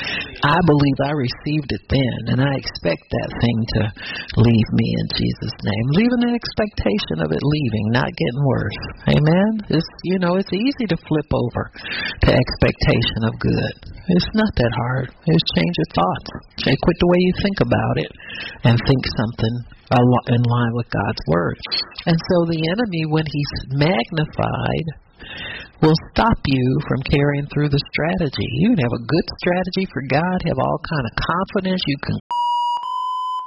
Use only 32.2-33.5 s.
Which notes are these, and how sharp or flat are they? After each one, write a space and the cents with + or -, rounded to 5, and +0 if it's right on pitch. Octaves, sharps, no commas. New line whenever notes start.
B5 -45
B5 +40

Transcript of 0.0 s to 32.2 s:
I believe I received it then, and I expect that thing to leave me in Jesus' name. Leaving an expectation of it leaving, not getting worse. Amen. It's you know, it's easy to flip over to expectation of good. It's not that hard. Just change your thoughts. Quit the way you think about it and think something in line with God's word. And so the enemy, when he's magnified, will stop you from carrying through the strategy. You can have a good strategy for God, have all kind of confidence, you can